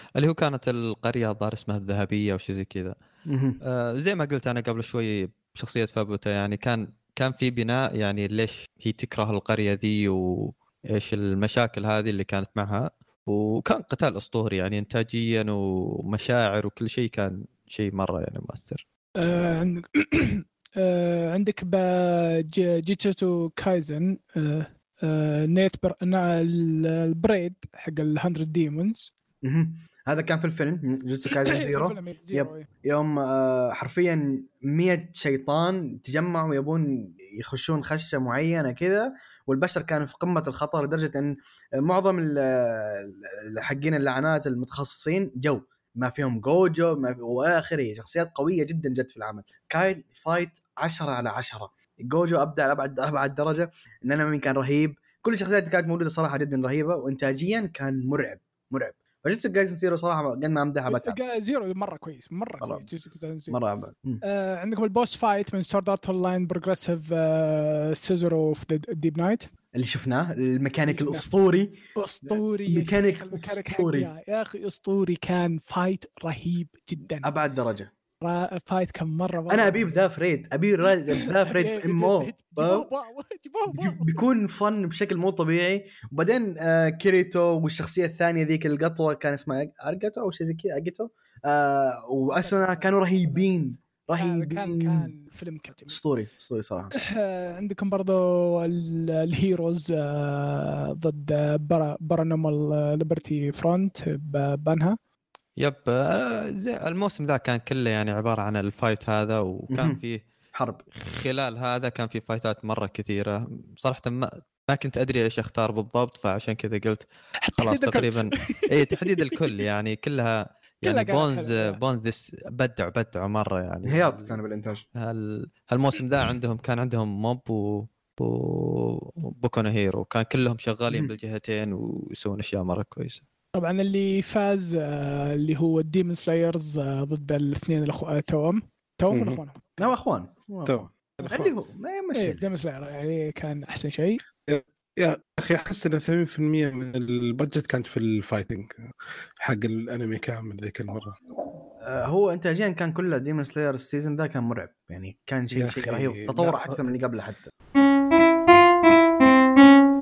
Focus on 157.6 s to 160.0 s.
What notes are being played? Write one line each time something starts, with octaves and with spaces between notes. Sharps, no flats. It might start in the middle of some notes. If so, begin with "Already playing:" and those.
C#4
E4
F4
E4
C4
C#4